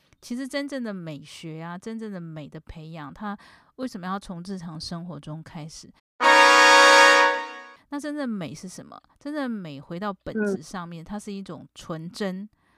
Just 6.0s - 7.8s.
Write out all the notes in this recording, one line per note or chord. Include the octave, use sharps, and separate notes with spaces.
B3 C#4 D#4 A#4 C#5 A#5